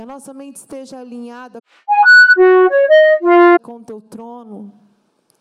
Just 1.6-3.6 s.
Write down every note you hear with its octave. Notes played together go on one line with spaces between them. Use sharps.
G#5
F#6
F#4
C#5
D#5
F4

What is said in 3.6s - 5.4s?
com o teu trono,